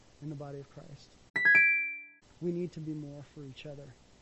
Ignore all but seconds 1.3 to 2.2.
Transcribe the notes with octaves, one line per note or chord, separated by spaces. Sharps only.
B6
G#6
D7